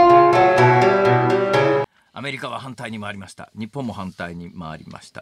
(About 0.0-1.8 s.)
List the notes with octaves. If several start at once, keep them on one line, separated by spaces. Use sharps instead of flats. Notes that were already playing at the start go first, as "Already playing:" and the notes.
Already playing: F4
C#3
F#3 A3
B2 E4
G3
B2
G3
C#3 E4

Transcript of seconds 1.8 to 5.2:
アメリカは反対に回りました。日本も反対に回りました。